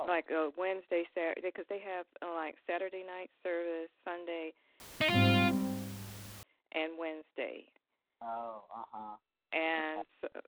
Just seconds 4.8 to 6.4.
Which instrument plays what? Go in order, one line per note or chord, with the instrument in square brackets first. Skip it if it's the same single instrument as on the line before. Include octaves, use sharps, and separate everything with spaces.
[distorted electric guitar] D#4
[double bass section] G#2 G3 C4 [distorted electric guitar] F4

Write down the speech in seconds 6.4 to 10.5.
and Wednesday. Oh, uh huh. And so,